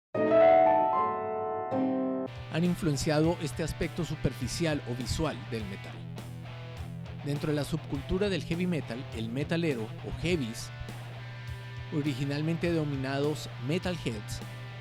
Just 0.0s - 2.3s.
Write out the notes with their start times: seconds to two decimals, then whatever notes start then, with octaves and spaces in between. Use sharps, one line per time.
0.14 E2 B2 F#3 A3 D#4 D#5
0.31 E5
0.41 F#5
0.66 A5
0.93 G2 F#3 A3 C6
1.71 C3 D#3 G3 C4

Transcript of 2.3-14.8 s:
han influenciado este aspecto superficial o visual del metal. Dentro de la subcultura del heavy metal, el metalero o heavies, originalmente denominados metalheads,